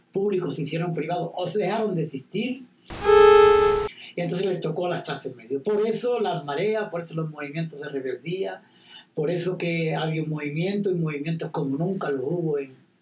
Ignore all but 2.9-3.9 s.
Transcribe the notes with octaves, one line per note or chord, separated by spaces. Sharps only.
G#4 A4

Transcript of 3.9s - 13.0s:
y entonces les tocó a las clases medias. Por eso las mareas, por eso los movimientos de rebeldía, por eso que había un movimiento y movimientos como nunca los hubo en,